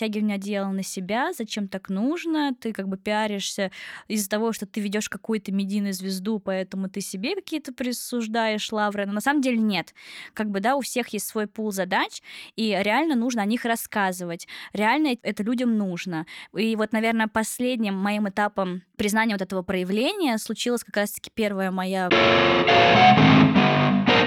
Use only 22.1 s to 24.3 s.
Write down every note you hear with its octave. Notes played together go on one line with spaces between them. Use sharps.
F4 A4 C#5
F#4 A4 B4 C#5 F5
C3 G#3 E5 F#5
D3 D#3 G#3 A3 C4
G3 B3
B3 D4 A#4 C5